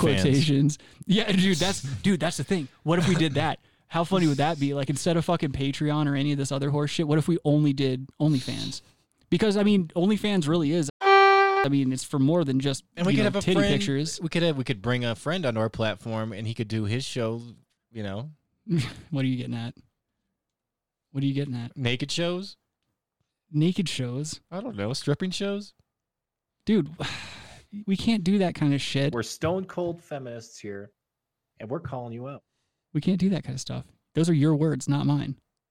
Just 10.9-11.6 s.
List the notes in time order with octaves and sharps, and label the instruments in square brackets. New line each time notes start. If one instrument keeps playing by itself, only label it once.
[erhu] G4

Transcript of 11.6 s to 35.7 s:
I mean, it's for more than just And we you could know, have a titty friend. pictures. We could have we could bring a friend onto our platform, and he could do his show. You know, what are you getting at? What are you getting at? naked shows. Naked shows, I don't know, stripping shows. dude. We can't do that kind of shit. We're stone cold feminists here, and we're calling you out. We can't do that kind of stuff. Those are your words, not mine.